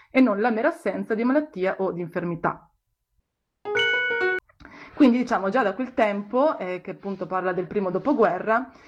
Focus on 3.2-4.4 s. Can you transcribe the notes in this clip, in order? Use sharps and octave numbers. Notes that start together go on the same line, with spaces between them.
G#4
A#4 F#6 C#7 F#7
B4
A#4
F#4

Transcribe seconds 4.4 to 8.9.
Quindi diciamo già da quel tempo, eh, che appunto parla del primo dopoguerra,